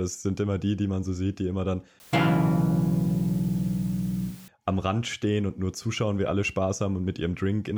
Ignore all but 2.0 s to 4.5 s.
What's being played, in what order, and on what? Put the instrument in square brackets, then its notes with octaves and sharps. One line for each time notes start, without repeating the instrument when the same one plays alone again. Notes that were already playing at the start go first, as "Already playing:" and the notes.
[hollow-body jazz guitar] B1 C#3 E3 F5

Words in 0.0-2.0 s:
Es sind immer die, die man so sieht, die immer dann